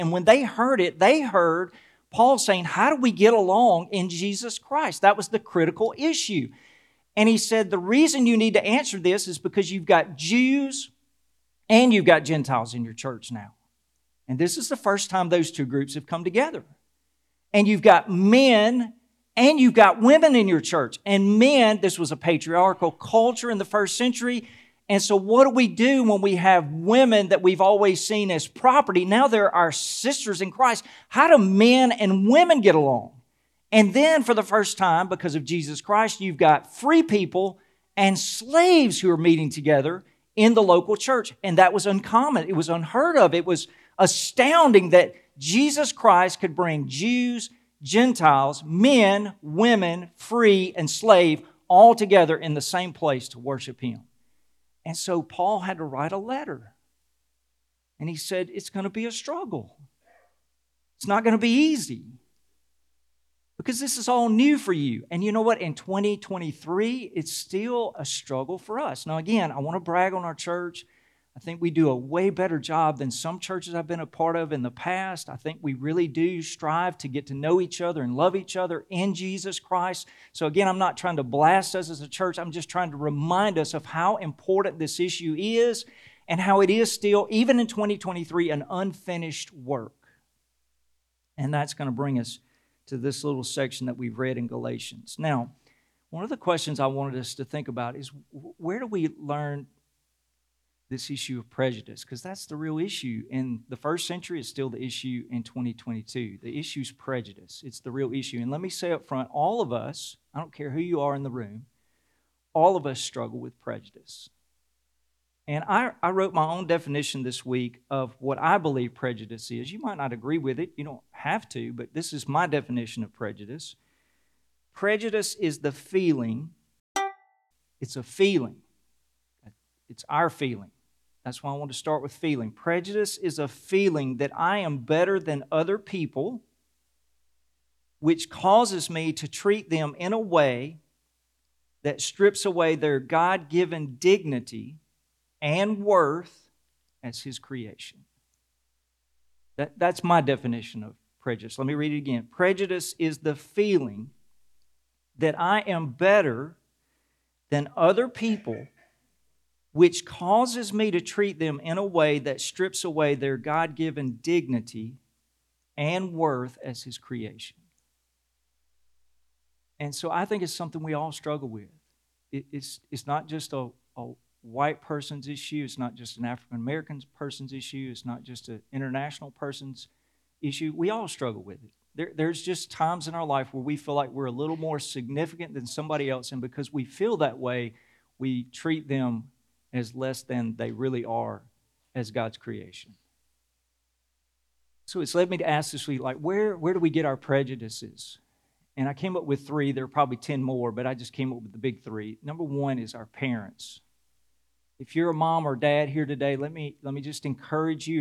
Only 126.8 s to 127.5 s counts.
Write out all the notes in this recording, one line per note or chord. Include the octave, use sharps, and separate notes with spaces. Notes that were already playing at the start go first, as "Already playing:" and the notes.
G4